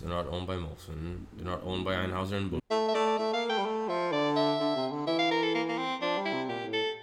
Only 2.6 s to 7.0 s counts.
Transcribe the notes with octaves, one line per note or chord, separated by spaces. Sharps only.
A3 E5
E5
A3 D5
D5
A3 E5
A#3 F5
A3 G5
G3
A3
F3 E5
D3 D5
E5
D3
C3
D3
E3 E5
F5
A#4
A4
A#3
A#3
C4
F3 D4
G3
E4
C3
A#2 G4
A2
A4